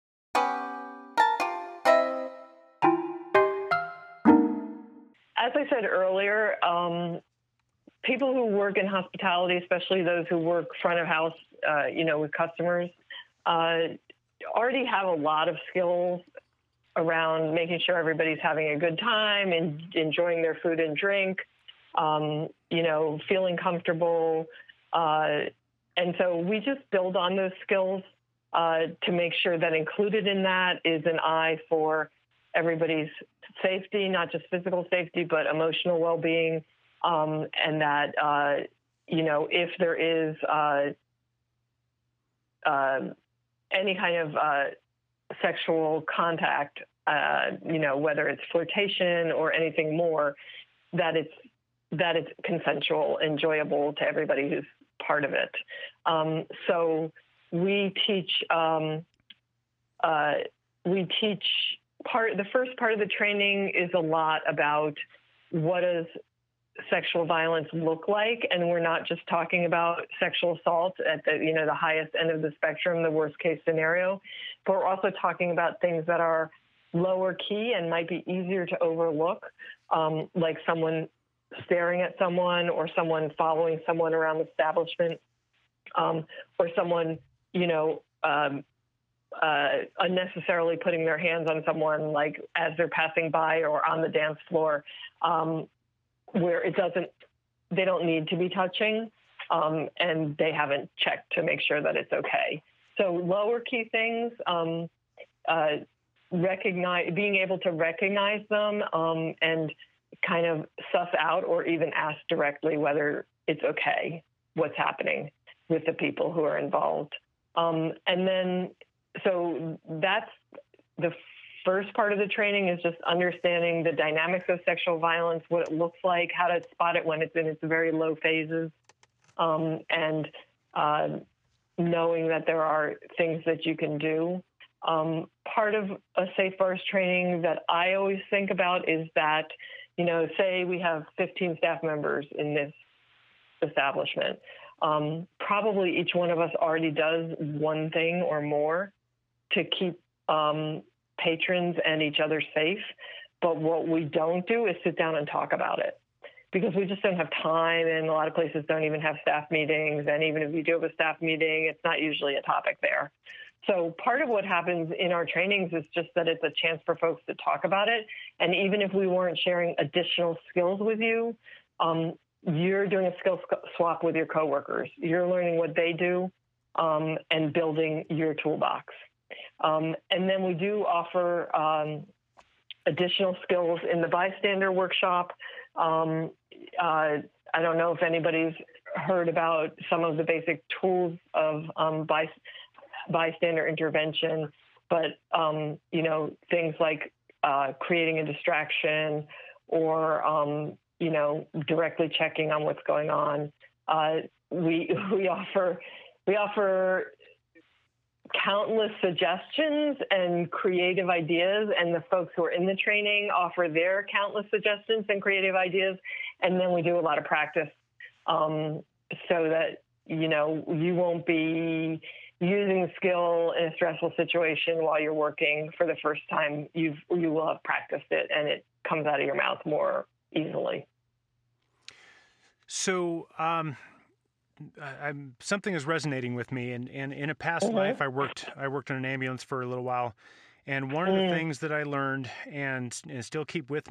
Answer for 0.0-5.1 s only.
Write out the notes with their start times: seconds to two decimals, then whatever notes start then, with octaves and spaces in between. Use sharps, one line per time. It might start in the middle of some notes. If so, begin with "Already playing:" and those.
0.35 B3 C#4 G4
1.17 A#4 A5
1.40 F4 G4
1.85 C4 E4 D#5 E5
2.82 E4 F4 G5 G#5 A#5
3.35 G4 D#5 G#5 C6 G6 C7
3.71 F5 E6 F6
4.25 A3 B3 D4 D#4 A#4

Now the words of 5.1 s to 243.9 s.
as I said earlier, um, people who work in hospitality, especially those who work front of house, uh, you know, with customers, uh, already have a lot of skills around making sure everybody's having a good time and enjoying their food and drink, um, you know, feeling comfortable. Uh, and so we just build on those skills uh, to make sure that included in that is an eye for everybody's safety, not just physical safety, but emotional well being. Um, and that, uh, you know, if there is uh, uh, any kind of uh, sexual contact, you know, whether it's flirtation or anything more, that it's that it's consensual, enjoyable to everybody who's part of it. Um, so we teach um, uh, we teach part the first part of the training is a lot about what does sexual violence look like and we're not just talking about sexual assault at the you know the highest end of the spectrum the worst case scenario but we're also talking about things that are lower key and might be easier to overlook um, like someone staring at someone or someone following someone around the establishment um, or someone you know um, uh, unnecessarily putting their hands on someone like as they're passing by or on the dance floor um, where it doesn't they don't need to be touching um, and they haven't checked to make sure that it's okay. So lower key things um, uh, recognize being able to recognize them um, and kind of suss out or even ask directly whether it's okay what's happening with the people who are involved um, and then so that's the first part of the training is just understanding the dynamics of sexual violence, what it looks like, how to spot it when it's in its very low phases, um, and uh, knowing that there are things that you can do. Um, part of a safe bars training that I always think about is that, you know, say we have 15 staff members in this establishment. Um, probably each one of us already does one thing or more to keep um, patrons and each other safe. But what we don't do is sit down and talk about it because we just don't have time. And a lot of places don't even have staff meetings. And even if you do have a staff meeting, it's not usually a topic there. So part of what happens in our trainings is just that it's a chance for folks to talk about it. And even if we weren't sharing additional skills with you, um, you're doing a skill swap with your coworkers. You're learning what they do um, and building your toolbox. Um, and then we do offer um, additional skills in the bystander workshop. Um, uh, I don't know if anybody's heard about some of the basic tools of um, bystander intervention, but um, you know things like uh, creating a distraction or um, you know directly checking on what's going on. Uh, we we offer we offer countless suggestions and creative ideas, and the folks who are in the training offer their countless suggestions and creative ideas, and then we do a lot of practice um, so that you know you won't be using skill in a stressful situation while you're working for the first time. You've you will have practiced it, and it comes out of your mouth more easily. So. Um I'm, something is resonating with me. And, and in a past mm-hmm. life, I worked I worked in an ambulance for a little while, and one of the mm. things that I learned and, and still keep with